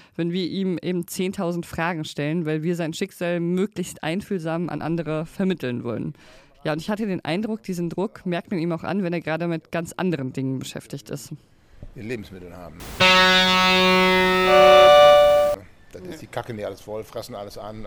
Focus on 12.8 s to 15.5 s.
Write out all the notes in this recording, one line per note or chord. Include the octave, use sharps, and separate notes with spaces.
F#3
D5 F#5